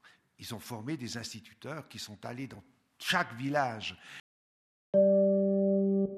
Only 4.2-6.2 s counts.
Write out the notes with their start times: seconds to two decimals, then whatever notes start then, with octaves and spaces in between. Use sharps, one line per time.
4.94 G3 D5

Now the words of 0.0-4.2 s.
ils ont formé des instituteurs qui sont allés dans chaque village